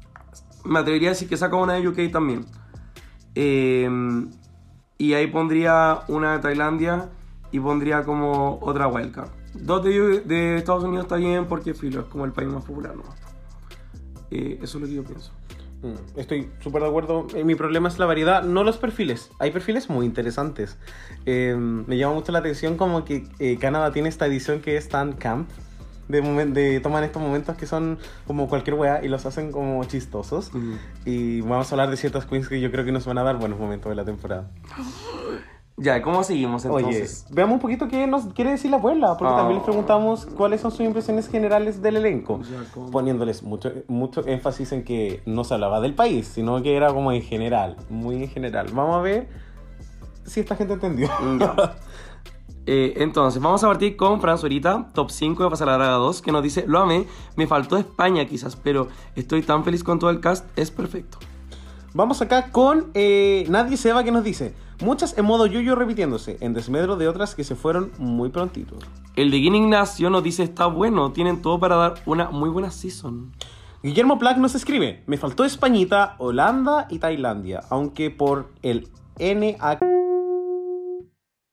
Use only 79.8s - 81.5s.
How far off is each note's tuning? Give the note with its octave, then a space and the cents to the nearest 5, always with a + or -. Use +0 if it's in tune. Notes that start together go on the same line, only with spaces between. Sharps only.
F#4 -45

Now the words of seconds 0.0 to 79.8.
Me atrevería a decir que saca una de UK también. Eh, y ahí pondría una de Tailandia y pondría como otra wildcard. Dos de, de Estados Unidos está bien porque filo, es como el país más popular, ¿no? Eh, eso es lo que yo pienso. Mm, Estoy súper de acuerdo. Eh, Mi problema es la variedad, no los perfiles. Hay perfiles muy interesantes. Eh, me llama mucho la atención como que eh, Canadá tiene esta edición que es tan camp. De, de toman estos momentos que son como cualquier weá y los hacen como chistosos. Y vamos a hablar de ciertas queens que yo creo que nos van a dar buenos momentos de la temporada. Ya, ¿cómo seguimos entonces? Oye, veamos un poquito qué nos quiere decir la abuela, porque Ah. también les preguntamos cuáles son sus impresiones generales del elenco, Ya, ¿cómo? poniéndoles mucho, mucho énfasis en que no se hablaba del país, sino que era como en general, muy en general. Vamos a ver si esta gente entendió. Ya. Eh, entonces, vamos a partir con Franzuerita, top 5 de Pasar la Draga 2, que nos dice, lo amé, me faltó España quizás, pero estoy tan feliz con todo el cast, es perfecto. Vamos acá con eh, Nadie se va que nos dice, muchas en modo yuyo repitiéndose, en desmedro de otras que se fueron muy prontito. El de Guin Ignacio nos dice, está bueno, tienen todo para dar una muy buena season. Guillermo Plack nos escribe, me faltó Españita, Holanda y Tailandia, aunque por el N a